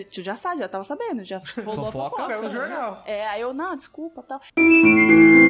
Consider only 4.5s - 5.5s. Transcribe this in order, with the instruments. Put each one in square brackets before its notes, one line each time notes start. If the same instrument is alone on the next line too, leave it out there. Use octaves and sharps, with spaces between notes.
[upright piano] E4 [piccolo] D7
[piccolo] E7
[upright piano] A2 [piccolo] D7
[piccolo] C7
[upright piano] E3 [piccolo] C7
[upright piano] C4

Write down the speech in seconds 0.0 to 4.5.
Tu já sabe, já tava sabendo, já rolou a Fofoca? Saiu no jornal. É, aí eu, não, desculpa, tal.